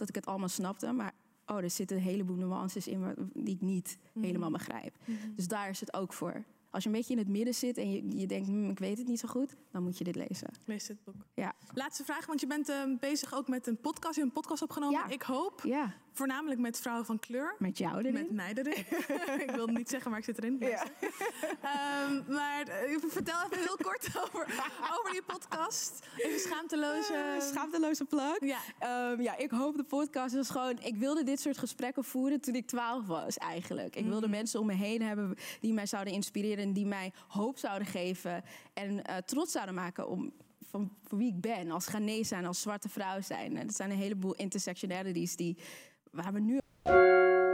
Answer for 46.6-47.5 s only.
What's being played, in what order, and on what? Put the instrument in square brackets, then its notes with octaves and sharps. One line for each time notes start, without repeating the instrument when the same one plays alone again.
[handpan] F#4 C#5 F5 F#5